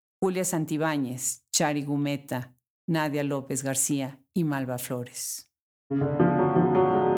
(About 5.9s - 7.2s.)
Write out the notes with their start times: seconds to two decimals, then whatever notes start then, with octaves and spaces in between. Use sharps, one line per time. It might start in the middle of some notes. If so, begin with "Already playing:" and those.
Already playing: C#3
6.01 D3
6.20 F3
6.38 F#3
6.56 F3
6.75 F#3
6.93 G#3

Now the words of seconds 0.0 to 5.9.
Julia Santibáñez, Chari Gumeta, Nadia López García y Malva Flores.